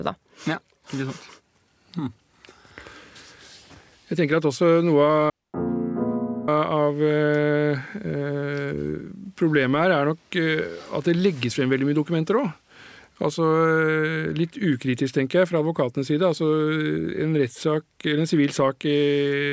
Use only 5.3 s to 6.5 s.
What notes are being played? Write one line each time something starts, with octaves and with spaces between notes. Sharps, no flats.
F2 D3 F3 A#3
A#2 G#3 B3 F4